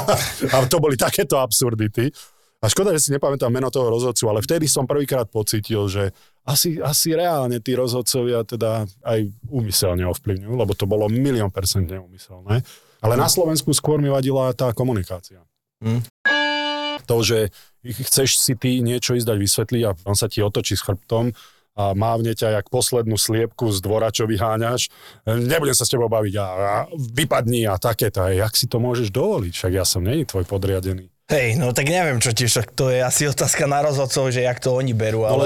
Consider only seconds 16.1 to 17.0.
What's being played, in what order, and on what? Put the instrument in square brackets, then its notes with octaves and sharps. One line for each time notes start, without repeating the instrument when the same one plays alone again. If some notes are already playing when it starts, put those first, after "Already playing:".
[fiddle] D4 D5 [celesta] G#6